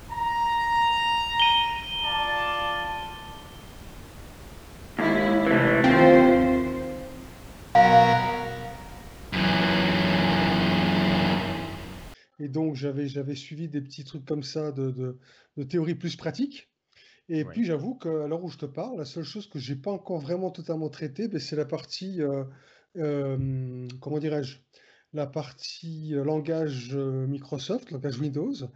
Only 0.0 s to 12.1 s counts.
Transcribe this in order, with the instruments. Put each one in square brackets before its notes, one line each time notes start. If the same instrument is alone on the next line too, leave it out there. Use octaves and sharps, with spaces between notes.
[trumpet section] A#5
[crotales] D#7 G7
[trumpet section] F4 D5 A5
[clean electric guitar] D#2 [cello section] G#3 E4
[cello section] C3 [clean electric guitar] E3 A3
[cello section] D#2 C5 [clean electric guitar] F3 [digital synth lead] C4
[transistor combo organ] B2 F#3 A#4 [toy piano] F5
[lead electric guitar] F#2 E3